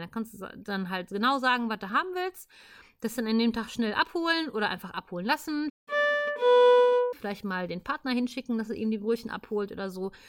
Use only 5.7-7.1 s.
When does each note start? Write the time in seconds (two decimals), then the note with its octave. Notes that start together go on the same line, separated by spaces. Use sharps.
5.90 D5
6.38 B4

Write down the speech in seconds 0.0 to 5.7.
Da kannst du dann halt genau sagen, was du haben willst. Das dann in dem Tag schnell abholen oder einfach abholen lassen.